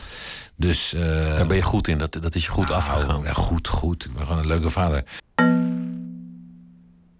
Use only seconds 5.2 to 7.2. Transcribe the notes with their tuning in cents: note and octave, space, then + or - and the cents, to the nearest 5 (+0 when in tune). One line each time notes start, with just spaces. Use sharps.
F3 +0 B3 -15 B4 +0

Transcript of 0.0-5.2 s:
Dus. eh, Daar ben je goed in, dat, dat is je goed nou, afgegaan. nou, goed, goed. Ik ben gewoon een leuke vader.